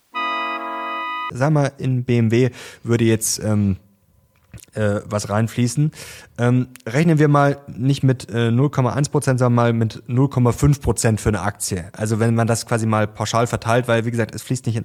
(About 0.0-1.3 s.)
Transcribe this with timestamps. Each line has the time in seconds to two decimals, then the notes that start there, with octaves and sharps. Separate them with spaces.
0.15 A#3 C#4 E4 B5 D#6
0.59 B5 D#6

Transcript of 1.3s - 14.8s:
Sag mal, in BMW würde jetzt ähm, äh, was reinfließen. Ähm, rechnen wir mal nicht mit äh, 0,1 Prozent, sondern mal mit 0,5 Prozent für eine Aktie. Also wenn man das quasi mal pauschal verteilt, weil wie gesagt, es fließt nicht in